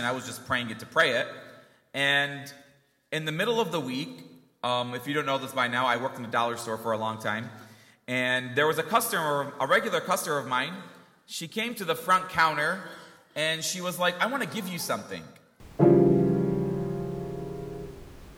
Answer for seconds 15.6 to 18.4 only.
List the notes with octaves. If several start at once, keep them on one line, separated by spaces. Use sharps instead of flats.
C#3 E3 F3 G3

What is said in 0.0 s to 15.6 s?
I was just praying it to pray it. And in the middle of the week, um, if you don't know this by now, I worked in a dollar store for a long time. And there was a customer, a regular customer of mine. She came to the front counter and she was like, I want to give you something.